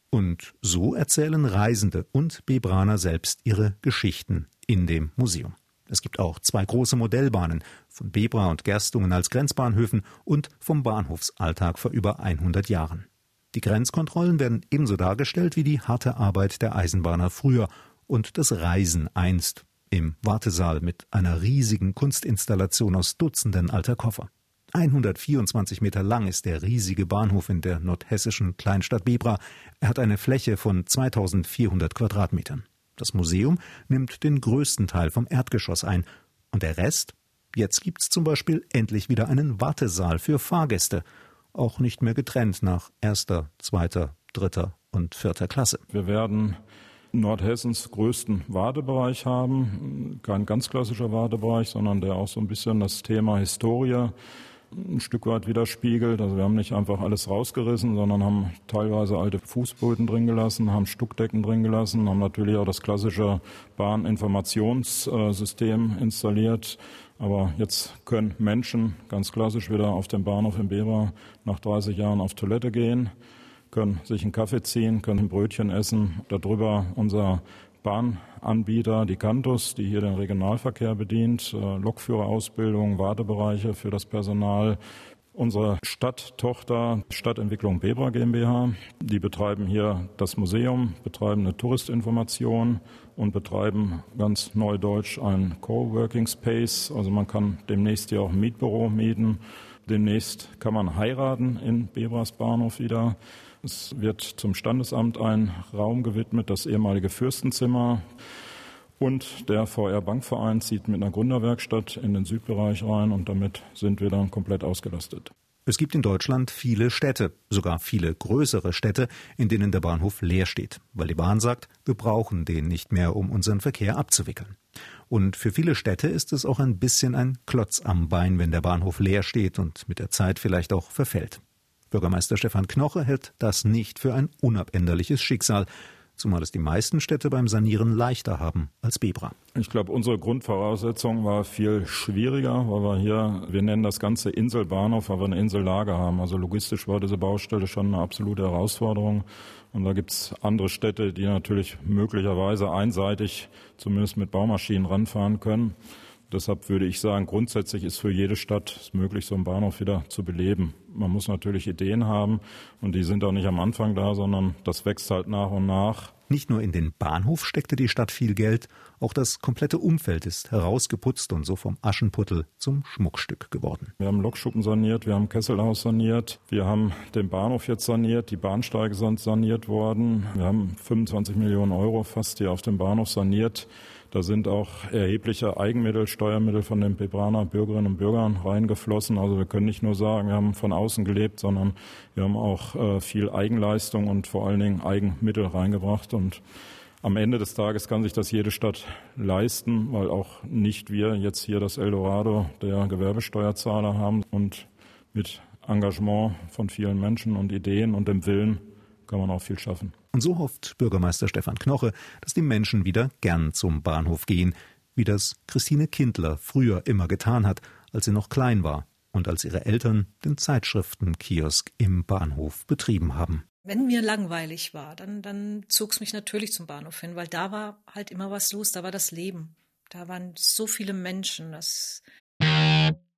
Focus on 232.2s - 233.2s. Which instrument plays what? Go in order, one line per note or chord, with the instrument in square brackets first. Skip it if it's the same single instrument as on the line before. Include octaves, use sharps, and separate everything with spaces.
[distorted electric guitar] D#2